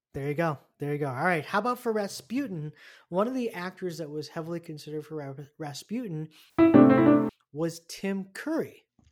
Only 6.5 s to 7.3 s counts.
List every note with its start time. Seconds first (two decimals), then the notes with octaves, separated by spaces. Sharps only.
6.58 E4
6.74 C3 A3 C4 D4
6.90 C4
6.98 E4
7.06 D4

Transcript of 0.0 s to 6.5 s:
There you go. There you go. All right. How about for Rasputin? One of the actors that was heavily considered for Rasputin